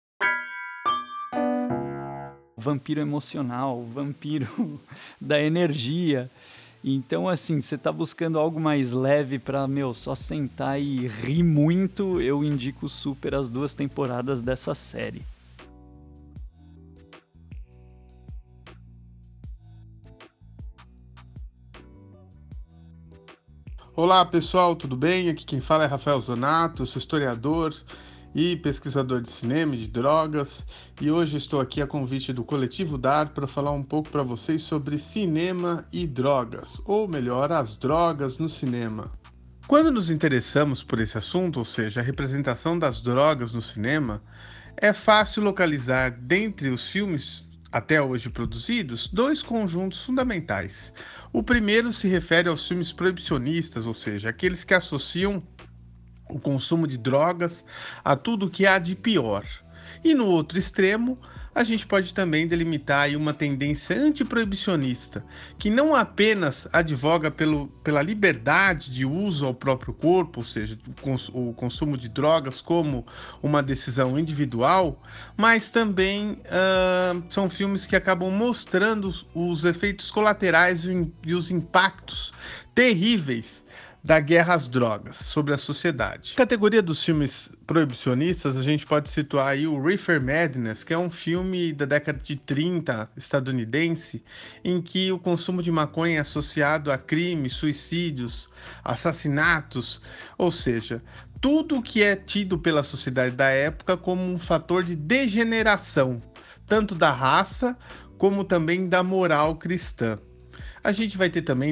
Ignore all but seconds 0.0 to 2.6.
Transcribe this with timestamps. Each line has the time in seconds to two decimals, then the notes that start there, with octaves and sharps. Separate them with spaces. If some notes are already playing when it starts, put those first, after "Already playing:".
0.21 B5 F6 G6 G#6 B6 C#7
0.86 D6 G7
1.32 B3 D4
1.70 C#2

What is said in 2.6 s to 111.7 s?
vampiro emocional, o vampiro da energia. Então, assim, você está buscando algo mais leve para, meu, só sentar e rir muito, eu indico super as duas temporadas dessa série. Olá pessoal, tudo bem? Aqui quem fala é Rafael Zonato, sou historiador e pesquisador de cinema e de drogas, e hoje estou aqui a convite do Coletivo Dar para falar um pouco para vocês sobre cinema e drogas, ou melhor, as drogas no cinema. Quando nos interessamos por esse assunto, ou seja, a representação das drogas no cinema, é fácil localizar dentre os filmes até hoje produzidos dois conjuntos fundamentais. O primeiro se refere aos filmes proibicionistas, ou seja, aqueles que associam o consumo de drogas a tudo que há de pior. E no outro extremo, a gente pode também delimitar uma tendência antiproibicionista, que não apenas advoga pelo, pela liberdade de uso ao próprio corpo, ou seja, o consumo de drogas como uma decisão individual, mas também uh, são filmes que acabam mostrando os efeitos colaterais e os impactos terríveis da guerra às drogas sobre a sociedade. Categoria dos filmes proibicionistas, a gente pode situar aí o Reefer Madness, que é um filme da década de 30 estadunidense, em que o consumo de maconha é associado a crimes, suicídios, assassinatos, ou seja, tudo que é tido pela sociedade da época como um fator de degeneração, tanto da raça como também da moral cristã. A gente vai ter também